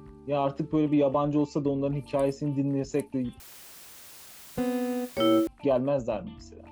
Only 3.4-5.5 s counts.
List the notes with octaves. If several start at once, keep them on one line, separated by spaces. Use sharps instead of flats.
B3 C4
B2 A#3 E4 G4 C#5